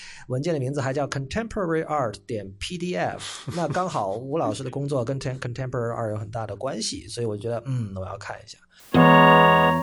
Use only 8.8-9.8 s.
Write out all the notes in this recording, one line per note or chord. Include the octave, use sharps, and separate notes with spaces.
E2 G#3 B3 C#5 A#5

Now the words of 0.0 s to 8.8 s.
文件的名字还叫 contemporary art 点 PDF，那刚好吴老师的工作跟 contemporary art 有很大的关系，所以我觉得嗯，我要看一下。